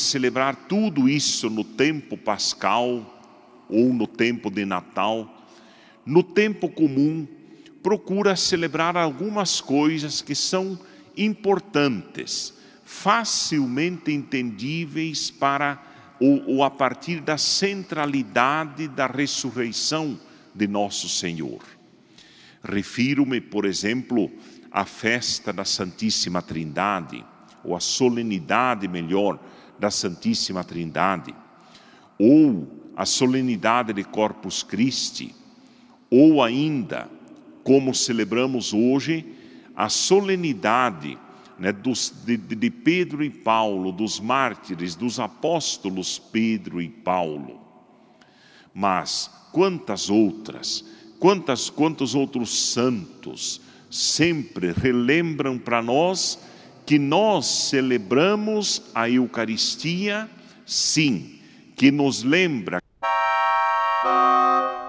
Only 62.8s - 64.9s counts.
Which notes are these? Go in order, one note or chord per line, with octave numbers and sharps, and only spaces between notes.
C#5 E5 G5 A#5
C4 F#4 D#5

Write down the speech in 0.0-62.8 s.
celebrar tudo isso no tempo pascal ou no tempo de Natal, no tempo comum, procura celebrar algumas coisas que são importantes, facilmente entendíveis para ou, ou a partir da centralidade da ressurreição de nosso Senhor. Refiro-me, por exemplo, à festa da Santíssima Trindade, ou à solenidade melhor da Santíssima Trindade, ou a solenidade de Corpus Christi, ou ainda, como celebramos hoje, a solenidade né, dos, de, de Pedro e Paulo, dos mártires, dos apóstolos Pedro e Paulo. Mas quantas outras, quantas, quantos outros santos sempre relembram para nós que nós celebramos a Eucaristia, sim, que nos lembra,